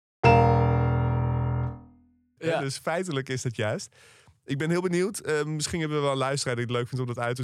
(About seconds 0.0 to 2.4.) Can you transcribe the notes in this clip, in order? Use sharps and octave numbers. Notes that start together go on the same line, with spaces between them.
E1 A#4 F5 E7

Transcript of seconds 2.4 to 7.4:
Ja. Dus feitelijk is dat juist. Ik ben heel benieuwd. Uh, misschien hebben we wel een luisteraar die het leuk vindt om dat uit te